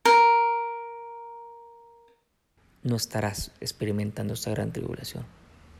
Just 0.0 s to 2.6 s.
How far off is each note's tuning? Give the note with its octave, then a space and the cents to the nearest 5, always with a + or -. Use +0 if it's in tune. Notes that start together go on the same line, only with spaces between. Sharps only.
A#4 +5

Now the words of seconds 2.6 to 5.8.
no estarás experimentando esta gran tribulación.